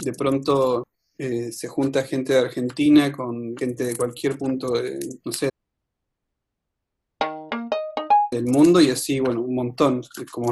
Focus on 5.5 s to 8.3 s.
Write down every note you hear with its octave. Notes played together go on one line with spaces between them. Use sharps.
D#3
A#3
D#5
D#4
G#5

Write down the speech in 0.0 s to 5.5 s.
de pronto eh, se junta gente de Argentina con gente de cualquier punto, no sé,